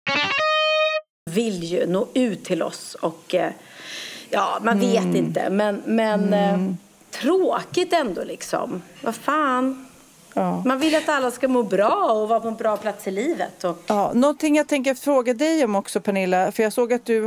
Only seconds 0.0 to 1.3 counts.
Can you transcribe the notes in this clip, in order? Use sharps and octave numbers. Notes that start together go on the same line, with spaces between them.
C#4
D4
G4
C#5
D#5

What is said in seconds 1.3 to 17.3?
vill ju nå ut till oss. Och eh, ja, man vet Mm. inte. Men, men eh, tråkigt ändå liksom. Vad fan. Ja. Man vill att alla ska må bra och vara på en bra plats i livet. Och, Ja, någonting jag tänker fråga dig om också Pernilla, för jag såg att du